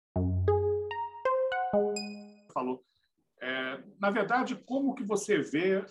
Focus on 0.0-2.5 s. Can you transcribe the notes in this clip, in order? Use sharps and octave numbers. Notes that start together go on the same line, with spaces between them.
F#2
G#4
A#5
C5
F#5
G#3
D#7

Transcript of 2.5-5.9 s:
falou, é, na verdade, como que você vê